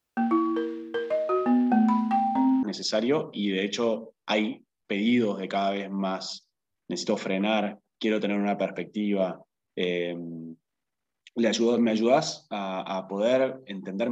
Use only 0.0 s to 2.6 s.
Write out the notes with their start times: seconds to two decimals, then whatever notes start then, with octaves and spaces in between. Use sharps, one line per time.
0.17 A#3
0.31 E4
0.56 A#4
0.94 A#4
1.10 D#5
1.29 F#4
1.46 B3
1.72 A3
1.88 B5
2.11 G5
2.35 C4